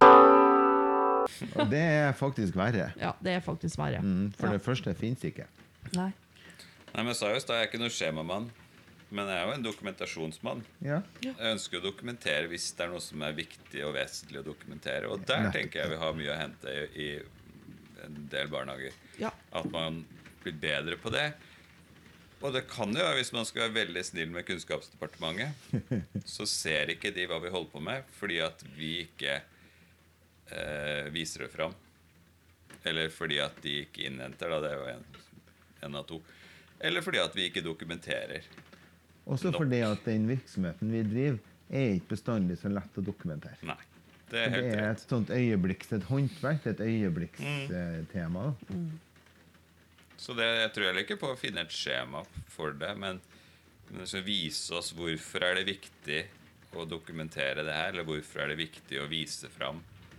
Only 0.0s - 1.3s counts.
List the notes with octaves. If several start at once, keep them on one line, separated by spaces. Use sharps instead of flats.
B3 C#4 G4 A4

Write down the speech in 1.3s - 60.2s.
Og det er faktisk verre. ja det er faktisk verre. Mm, for ja. det første fins ikke. Nei. Nei, men seriøst, jeg er ikke noe skjemamann. Men jeg er jo en dokumentasjonsmann. Ja. Jeg ønsker å dokumentere hvis det er noe som er viktig og vesentlig å dokumentere. Og der tenker jeg vi har mye å hente i, i en del barnehager. Ja. At man blir bedre på det. Og det kan jo være hvis man skal være veldig snill med Kunnskapsdepartementet, så ser ikke de hva vi holder på med, fordi at vi ikke eh, viser det fram. Eller fordi at de ikke innhenter, da. Det er jo en, en av to. Eller fordi at vi ikke dokumenterer. Også Nok. fordi at den virksomheten vi driver, er ikke bestandig så lett å dokumentere. Nei. Det er Det er et sånt øyeblikks, et håndverk, et øyeblikkstema. da. Så det, jeg tror heller ikke på å finne et skjema for det, men, men det skal vise oss hvorfor er det viktig å dokumentere det her, eller hvorfor er det viktig å vise fram